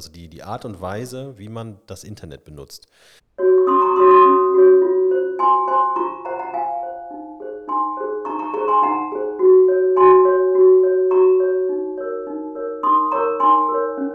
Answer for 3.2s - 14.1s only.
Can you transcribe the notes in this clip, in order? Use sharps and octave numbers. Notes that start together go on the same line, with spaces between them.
F#4 C#5
C#6
C#4 C6 D#6
A#5 C#6
F#4 C#5 C6 D#6
C6 D#6
C#4
F#4 C#5
F4
C5
F4 G#5 C6
C5 G#5 C6
F4 A#5 C#6
C5 F#5 A#5
F#5 A#5
F4 F5 G#5
C5
D#4
G#4 C5
D#4 G#5 C6
G#4 C5
D#4 A#5 C#6
A#5 C#6
G#4 C5 A#5 C#6
G#5 C6
D#4 F#5 A#5
G#4 C5
F#4
C#5
F#4 G#5 C6
C#5
F#4
C#5
F#4 A#5 C#6
C#5
D#4
A#4 C#5
D#4
A#4 C#5
D#4 C6 D#6
A#4 C#5 A#5 C#6
D#4 G#5 C6
A#4
C#5
C#4